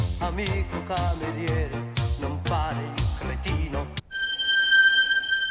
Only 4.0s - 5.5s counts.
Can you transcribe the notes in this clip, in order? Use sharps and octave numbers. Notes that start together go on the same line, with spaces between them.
G6